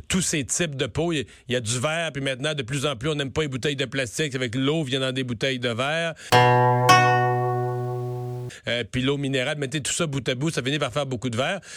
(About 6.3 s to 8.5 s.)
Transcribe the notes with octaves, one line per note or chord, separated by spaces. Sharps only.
B2
F#4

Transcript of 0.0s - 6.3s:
tous ces types de pots, il y, a du verre, puis maintenant, de plus en plus, on n'aime pas les bouteilles de plastique. Avec l'eau vient dans des bouteilles de verre,